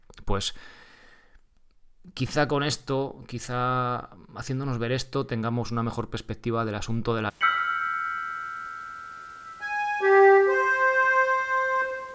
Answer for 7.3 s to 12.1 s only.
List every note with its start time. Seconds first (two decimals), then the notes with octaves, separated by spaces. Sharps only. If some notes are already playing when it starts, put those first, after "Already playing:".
7.41 E6 F6 G6 B6 C#7 F#7
9.61 G#5
10.01 G4
10.48 C5